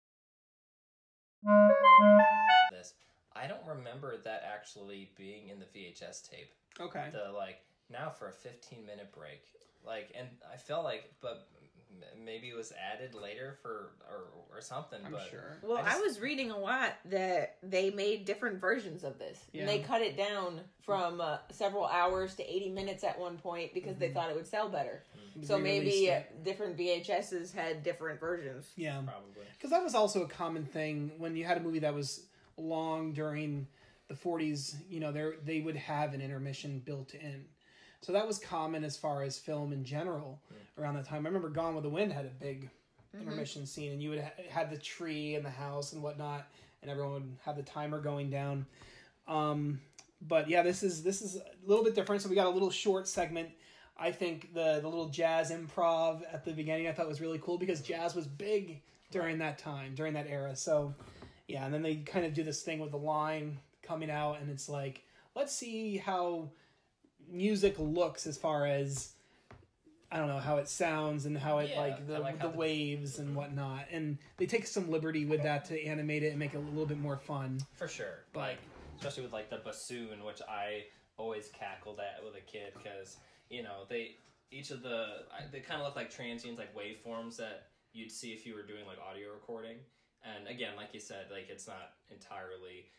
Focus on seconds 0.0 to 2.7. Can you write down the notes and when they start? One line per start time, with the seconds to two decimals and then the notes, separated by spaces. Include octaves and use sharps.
1.45 G#3
1.69 C#5
1.83 C6
1.99 G#3
2.19 A5
2.49 F#5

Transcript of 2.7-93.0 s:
this. I don't remember that actually being in the VHS tape. Okay. The like now for a fifteen minute break, like, and I felt like, but maybe it was added later for or or something. I'm but sure. Well, I, just- was reading a lot that they made different versions of this. Yeah. And they cut it down from uh, several hours to 80 minutes at one point because they thought it would sell better. So maybe uh, it. different VHSs had different versions. Yeah. probably. Because that was also a common thing when you had a movie that was long during the 40s. You know, there they would have an intermission built in, so that was common as far as film in general around that time. I remember Gone with the Wind had a big intermission scene, and you would ha- have the tree and the house and whatnot, and everyone would have the timer going down. Um, but yeah, this is this is a little bit different. So we got a little short segment. I think the the little jazz improv at the beginning I thought was really cool because jazz was big during that time, during that era. So yeah, and then they kind of do this thing with the line coming out and it's like, let's see how music looks as far as I don't know how it sounds and how it Yeah, like the like the the- waves and whatnot. And they take some liberty with that to animate it and make it a little bit more fun. For sure. But- like, especially with like the bassoon, which I always cackled at with a kid because you know they each of the they kind of look like transients, like waveforms that you'd see if you were doing like audio recording. And again, like you said, like it's not entirely.